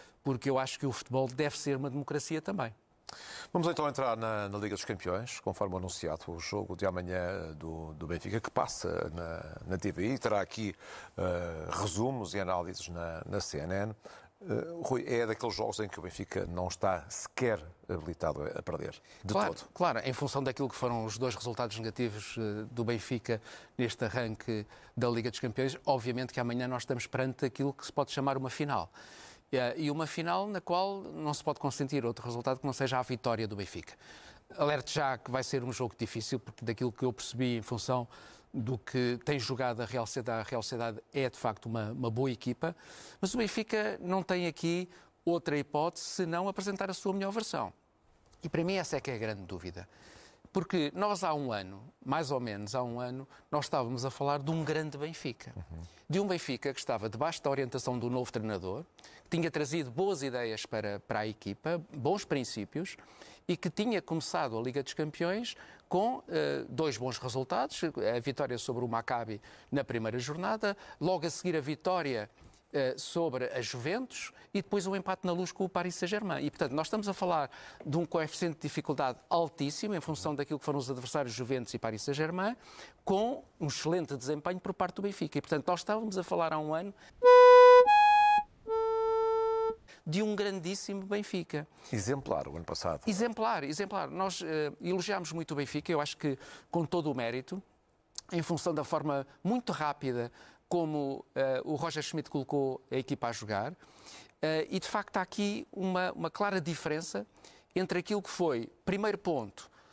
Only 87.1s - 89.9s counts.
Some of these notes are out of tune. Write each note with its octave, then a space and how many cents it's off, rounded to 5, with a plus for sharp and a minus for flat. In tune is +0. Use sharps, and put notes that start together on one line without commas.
B4 +10
G#5 +5
A4 +25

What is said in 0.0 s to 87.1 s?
porque eu acho que o futebol deve ser uma democracia também. Vamos então entrar na, na, Liga dos Campeões, conforme anunciado, o jogo de amanhã do, do Benfica, que passa na, na TVI, terá aqui uh, resumos e análises na, na CNN. Uh, Rui, é daqueles jogos em que o Benfica não está sequer habilitado a perder, de claro, todo. Claro, em função daquilo que foram os dois resultados negativos uh, do Benfica neste arranque da Liga dos Campeões, obviamente que amanhã nós estamos perante aquilo que se pode chamar uma final. Eh, e uma final na qual não se pode consentir outro resultado que não seja a vitória do Benfica. Alerte já que vai ser um jogo difícil, porque daquilo que eu percebi em função do que tem jogado a Real Sociedade, a Real Sociedade é de facto uma, uma boa equipa, mas o Benfica não tem aqui outra hipótese senão apresentar a sua melhor versão. E para mim essa é que é a grande dúvida. Porque nós há um ano, mais ou menos há um ano, nós estávamos a falar de um grande Benfica. Uhum. De um Benfica que estava debaixo da orientação do novo treinador, que tinha trazido boas ideias para, para a equipa, bons princípios, e que tinha começado a Liga dos Campeões com uh, dois bons resultados, a vitória sobre o Maccabi na primeira jornada, logo a seguir a vitória sobre a Juventus e depois um empate na luz com o Paris Saint-Germain. E, portanto, nós estamos a falar de um coeficiente de dificuldade altíssimo em função daquilo que foram os adversários Juventus e Paris Saint-Germain, com um excelente desempenho por parte do Benfica. E, portanto, nós estávamos a falar há um ano